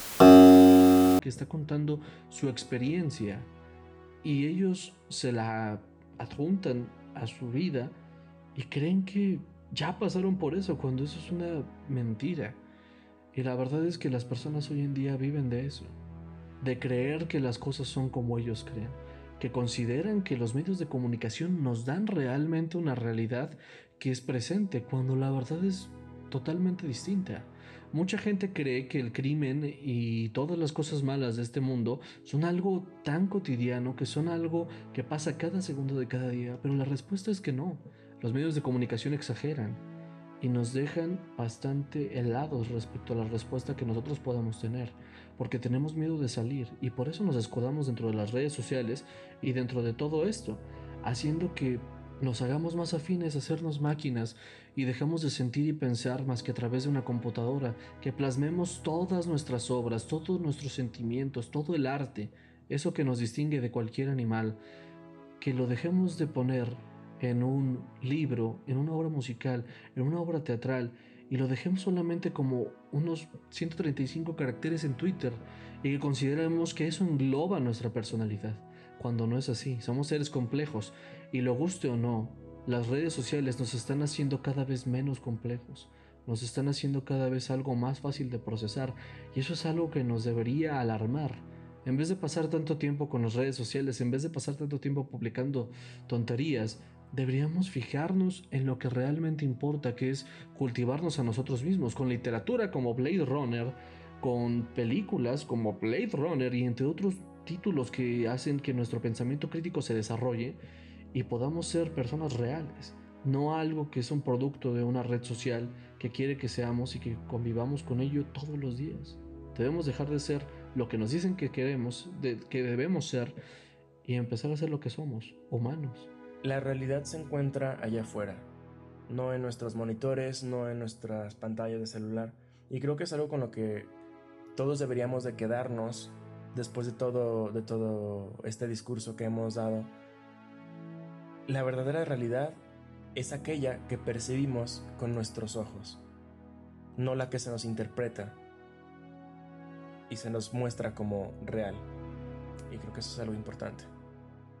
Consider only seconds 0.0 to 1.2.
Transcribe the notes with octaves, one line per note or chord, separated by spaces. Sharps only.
F#2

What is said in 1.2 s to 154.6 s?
que está contando su experiencia y ellos se la adjuntan a su vida y creen que ya pasaron por eso cuando eso es una mentira. Y la verdad es que las personas hoy en día viven de eso, de creer que las cosas son como ellos creen, que consideran que los medios de comunicación nos dan realmente una realidad que es presente cuando la verdad es totalmente distinta. Mucha gente cree que el crimen y todas las cosas malas de este mundo son algo tan cotidiano, que son algo que pasa cada segundo de cada día, pero la respuesta es que no. Los medios de comunicación exageran y nos dejan bastante helados respecto a la respuesta que nosotros podamos tener, porque tenemos miedo de salir y por eso nos escudamos dentro de las redes sociales y dentro de todo esto, haciendo que nos hagamos más afines a hacernos máquinas y dejamos de sentir y pensar más que a través de una computadora, que plasmemos todas nuestras obras, todos nuestros sentimientos, todo el arte, eso que nos distingue de cualquier animal, que lo dejemos de poner en un libro, en una obra musical, en una obra teatral, y lo dejemos solamente como unos 135 caracteres en Twitter y que consideremos que eso engloba nuestra personalidad cuando no es así. Somos seres complejos y lo guste o no, las redes sociales nos están haciendo cada vez menos complejos, nos están haciendo cada vez algo más fácil de procesar y eso es algo que nos debería alarmar. En vez de pasar tanto tiempo con las redes sociales, en vez de pasar tanto tiempo publicando tonterías, deberíamos fijarnos en lo que realmente importa, que es cultivarnos a nosotros mismos, con literatura como Blade Runner, con películas como Blade Runner y entre otros títulos que hacen que nuestro pensamiento crítico se desarrolle y podamos ser personas reales, no algo que es un producto de una red social que quiere que seamos y que convivamos con ello todos los días. Debemos dejar de ser lo que nos dicen que queremos, de, que debemos ser y empezar a ser lo que somos, humanos. La realidad se encuentra allá afuera, no en nuestros monitores, no en nuestras pantallas de celular. Y creo que es algo con lo que todos deberíamos de quedarnos después de todo, de todo este discurso que hemos dado, la verdadera realidad es aquella que percibimos con nuestros ojos, no la que se nos interpreta y se nos muestra como real. Y creo que eso es algo importante.